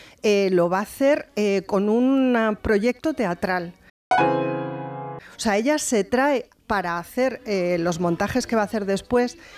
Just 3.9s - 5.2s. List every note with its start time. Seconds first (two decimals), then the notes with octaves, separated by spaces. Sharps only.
4.11 F#5
4.18 C#3 E3 C4 G#5